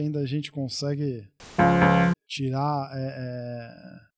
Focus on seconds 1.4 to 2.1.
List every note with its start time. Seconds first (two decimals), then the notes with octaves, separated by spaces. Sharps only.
1.58 C#2 F3
1.81 C#2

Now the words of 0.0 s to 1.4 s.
ainda a gente consegue